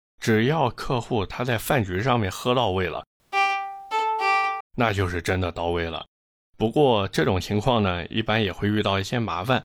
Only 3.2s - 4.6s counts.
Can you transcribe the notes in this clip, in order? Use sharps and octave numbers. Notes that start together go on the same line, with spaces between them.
G4
A4
G4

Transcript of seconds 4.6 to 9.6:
那就是真的到位了。不过这种情况呢，一般也会遇到一些麻烦，